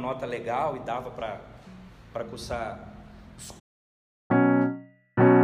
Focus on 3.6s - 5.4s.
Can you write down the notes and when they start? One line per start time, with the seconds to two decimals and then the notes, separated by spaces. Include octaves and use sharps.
4.30 B2 F#3 C#4
5.17 B2 F#3 C#4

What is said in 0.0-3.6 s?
nota legal e dava para cursar os,